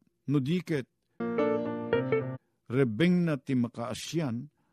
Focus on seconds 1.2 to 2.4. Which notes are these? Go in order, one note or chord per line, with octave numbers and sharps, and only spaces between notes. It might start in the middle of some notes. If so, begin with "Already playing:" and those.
Already playing: F3 A#3
D4 A4
D4
C3 A#4
A4
C3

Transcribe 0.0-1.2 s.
no diket,